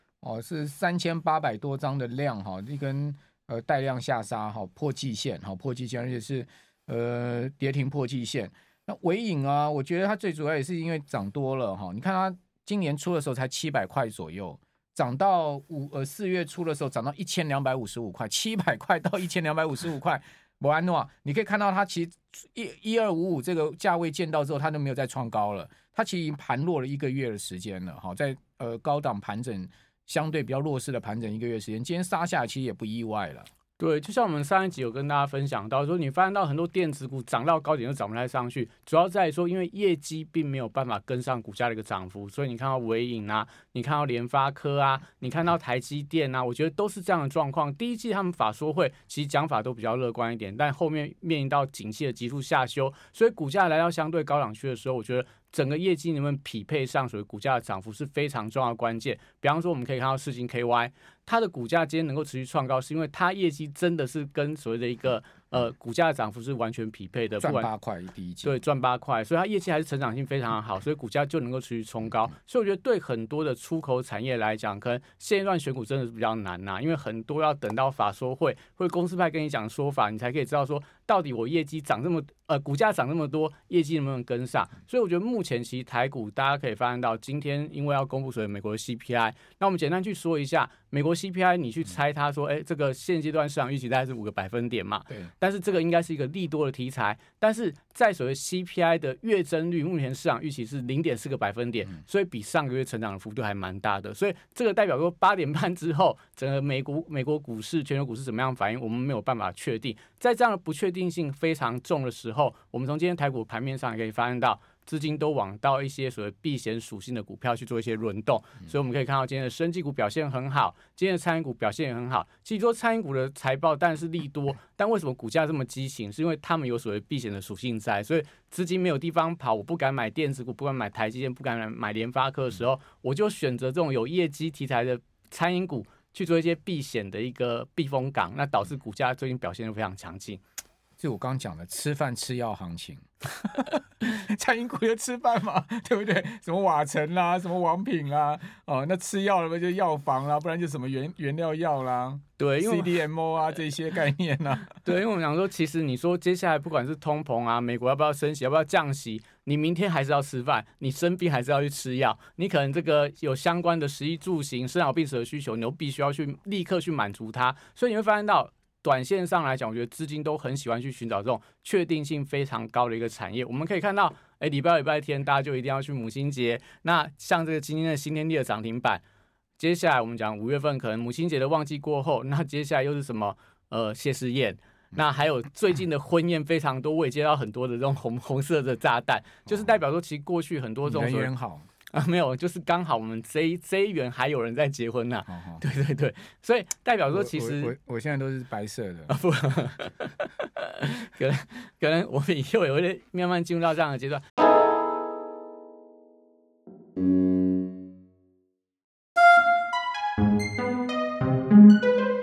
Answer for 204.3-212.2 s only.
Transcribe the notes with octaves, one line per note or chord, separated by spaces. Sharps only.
B3 D#4 E4 G#4 A4
F#2
F5
B5
G#5
G#2
C7
B3
D#5
C3
G#3
F#6
B4
C5